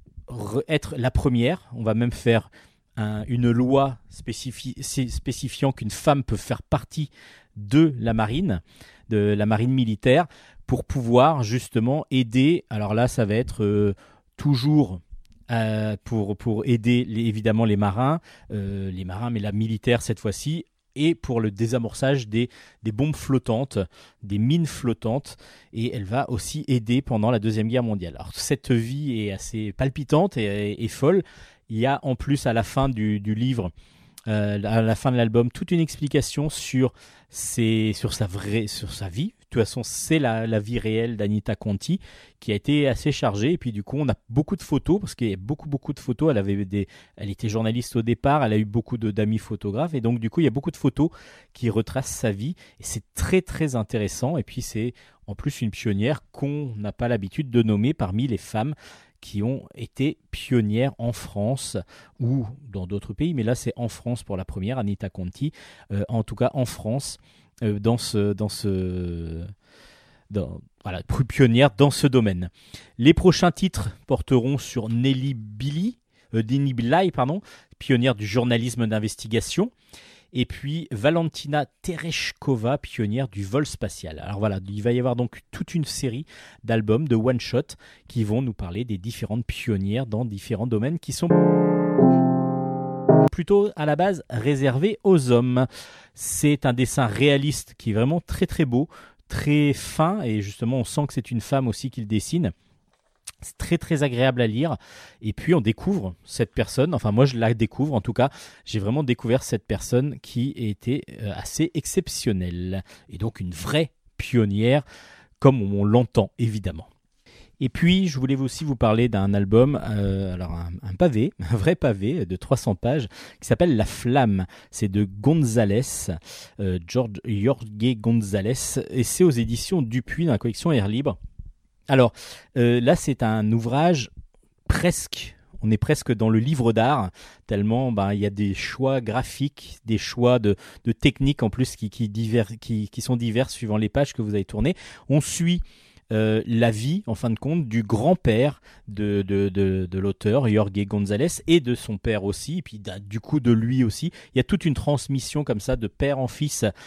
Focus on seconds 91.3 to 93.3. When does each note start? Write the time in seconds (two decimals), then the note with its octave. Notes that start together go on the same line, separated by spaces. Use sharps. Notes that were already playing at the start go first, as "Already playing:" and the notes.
Already playing: D3 F3 G#3
91.98 C3 F3 C4
93.09 C3 D#3 G#3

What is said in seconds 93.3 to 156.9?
plutôt à la base réservés aux hommes. C'est un dessin réaliste qui est vraiment très très beau, très fin, et justement on sent que c'est une femme aussi qui le dessine. C'est très très agréable à lire. Et puis on découvre cette personne, enfin moi je la découvre en tout cas, j'ai vraiment découvert cette personne qui était euh, assez exceptionnelle. Et donc une vraie pionnière, comme on l'entend évidemment. Et puis, je voulais aussi vous parler d'un album, euh, alors un, pavé, un vrai pavé de 300 pages, qui s'appelle La Flamme. C'est de Gonzalez, euh, George Jorge Gonzalez, et c'est aux éditions Dupuis dans la collection Air Libre. Alors euh, là, c'est un ouvrage presque on est presque dans le livre d'art, tellement ben, il y a des choix graphiques, des choix de, de techniques en plus qui, qui, qui, qui sont divers suivant les pages que vous avez tournées. On suit euh, la vie, en fin de compte, du grand-père de, de, de, l'auteur, Jorge González, et de son père aussi, et puis du coup de lui aussi. Il y a toute une transmission comme ça de père en fils